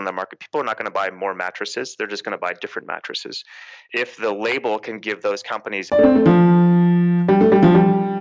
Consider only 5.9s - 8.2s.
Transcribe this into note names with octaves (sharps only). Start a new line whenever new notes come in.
D5
A3
C4
A3
F3
G3
A3
G3
F3
G3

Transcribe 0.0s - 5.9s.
on the market, people are not going to buy more mattresses. They're just going to buy different mattresses. If the label can give those companies